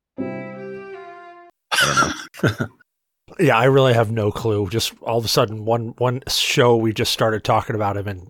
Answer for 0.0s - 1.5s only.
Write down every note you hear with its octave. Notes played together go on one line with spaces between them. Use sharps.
C3 G3 C4 E4
G4
F4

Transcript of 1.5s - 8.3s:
I don't know. Yeah, I really have no clue. Just all of a sudden, one one show we just started talking about him, and